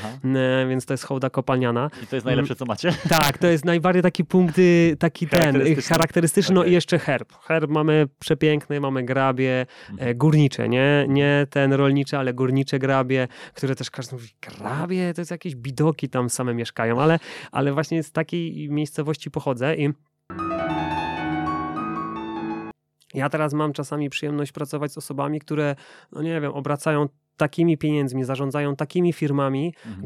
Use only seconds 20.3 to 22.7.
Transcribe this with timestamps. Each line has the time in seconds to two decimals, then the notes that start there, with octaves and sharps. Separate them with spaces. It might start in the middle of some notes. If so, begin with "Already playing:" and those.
Already playing: F#2 E3 E6
20.39 D#6
20.50 E5
20.58 E2 D#3 F#5
20.70 A5
20.78 G#5
20.91 A5
20.97 G#5
21.17 E2 D#3 F#5
21.32 F#5
21.46 C#6
21.76 A2 E3 D#6
21.96 C#6
22.16 A5
22.36 A2 E3 G#5
22.50 G#5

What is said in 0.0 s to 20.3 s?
e, więc to jest hołda kopalniana. I to jest najlepsze, co macie? Tak, to jest najbardziej taki punkt, taki ten, charakterystyczny, no okay. i jeszcze herb. Herb mamy przepiękny, mamy grabie mhm. górnicze, nie, nie ten rolniczy, ale górnicze grabie, które też każdy mówi, grabie, to jest jakieś bidoki tam same mieszkają, ale, ale właśnie z takiej miejscowości pochodzę i